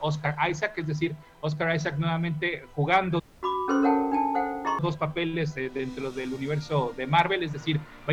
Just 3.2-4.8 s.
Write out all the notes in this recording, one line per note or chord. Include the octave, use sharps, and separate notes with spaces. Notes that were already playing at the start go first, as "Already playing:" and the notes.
F#4 B5 D6
C#4 G#4 A4 B4 C5 C6
A4 A#4 C#5 F#5 G5 A5
D4 G5 A5
A4 C5 F#5 G5
E4 G#4 D#5 A#5 C6 C#6